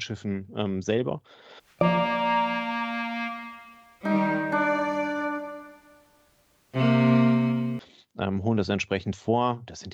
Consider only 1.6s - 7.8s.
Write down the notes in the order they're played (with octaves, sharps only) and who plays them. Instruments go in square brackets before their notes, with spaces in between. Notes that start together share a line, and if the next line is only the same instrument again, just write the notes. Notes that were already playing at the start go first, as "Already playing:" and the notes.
[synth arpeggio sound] F3 [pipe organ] A#3 [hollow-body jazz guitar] D5 [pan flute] A#5
[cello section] D#3 G3 [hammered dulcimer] D#4
[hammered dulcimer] D4 [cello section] D5
[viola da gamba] C3 A#3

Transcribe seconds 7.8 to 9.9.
ähm, holen das entsprechend vor. Das sind